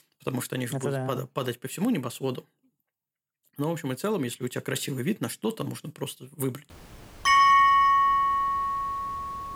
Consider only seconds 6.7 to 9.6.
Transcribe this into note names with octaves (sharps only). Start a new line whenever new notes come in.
C#6 A#6 C#7 F#7